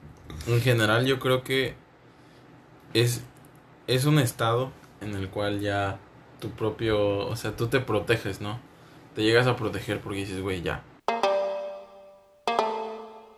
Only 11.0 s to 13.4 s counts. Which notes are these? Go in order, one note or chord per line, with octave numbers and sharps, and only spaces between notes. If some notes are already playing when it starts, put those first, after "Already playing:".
A#3
G3
A#3
A3